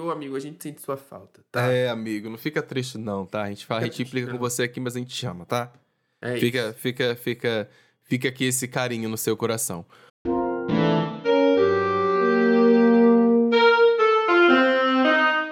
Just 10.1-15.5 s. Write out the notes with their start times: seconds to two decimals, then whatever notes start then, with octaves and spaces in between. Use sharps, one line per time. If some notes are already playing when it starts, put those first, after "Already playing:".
10.25 C4 F4 A#4
10.69 E3 A3 D4 B4
11.25 C#4 A#4
11.57 G2 F#3 G4
12.17 A#3
13.52 A#4
13.98 A4
14.27 F4
14.49 C4
15.04 D#4